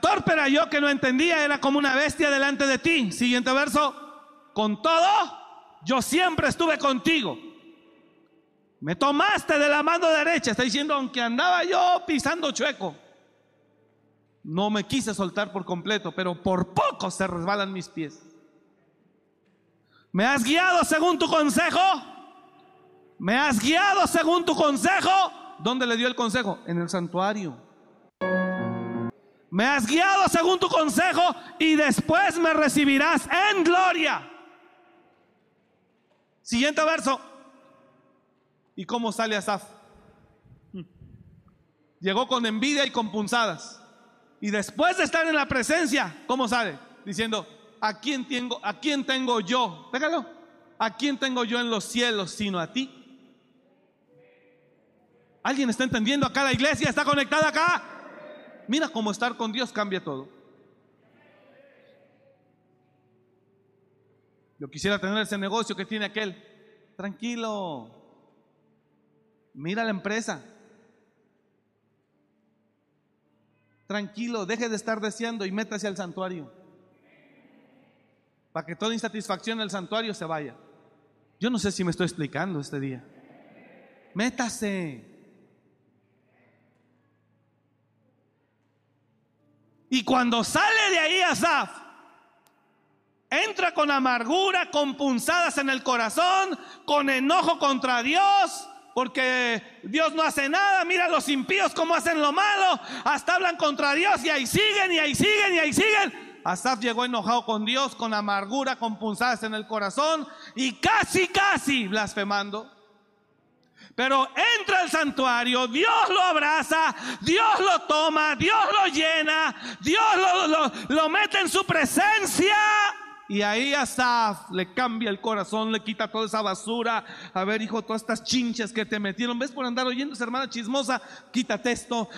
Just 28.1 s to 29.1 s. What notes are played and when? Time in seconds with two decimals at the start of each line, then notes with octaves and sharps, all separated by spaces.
28.21 F#3 C#5
28.58 A#2
28.94 A#2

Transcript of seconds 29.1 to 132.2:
Me has guiado según tu consejo y después me recibirás en gloria. Siguiente verso. ¿Y cómo sale Asaf? Llegó con envidia y con punzadas. Y después de estar en la presencia, ¿cómo sale? Diciendo, ¿a quién tengo, a quién tengo yo? Déjalo. ¿A quién tengo yo en los cielos sino a ti? ¿Alguien está entendiendo acá la iglesia? ¿Está conectada acá? Mira cómo estar con Dios cambia todo. Yo quisiera tener ese negocio que tiene aquel. Tranquilo, Mira la empresa. Tranquilo, deje de estar deseando y métase al santuario. Para que toda insatisfacción del santuario se vaya. Yo no sé si me estoy explicando este día. Métase. Y cuando sale de ahí Asaf, entra con amargura, con punzadas en el corazón, con enojo contra Dios, porque Dios no hace nada. Mira los impíos cómo hacen lo malo, hasta hablan contra Dios y ahí siguen y ahí siguen y ahí siguen. Asaf llegó enojado con Dios, con amargura, con punzadas en el corazón y casi, casi blasfemando. Pero entra al santuario, Dios lo abraza, Dios lo toma, Dios lo llena, Dios lo, lo mete en su presencia y ahí Asaf le cambia el corazón, le quita toda esa basura. A ver, hijo, todas estas chinches que te metieron. ¿Ves por andar oyendo esa hermana chismosa? Quítate esto.